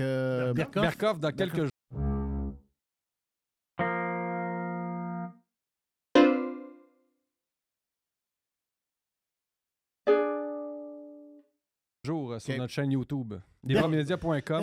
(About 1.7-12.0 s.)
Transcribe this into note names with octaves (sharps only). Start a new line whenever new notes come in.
C#2
F3 A#3
C4 D4 F4 B4 C5
D4 G#4 D5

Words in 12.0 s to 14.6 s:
jours euh, sur notre chaîne YouTube. Libremedia.com.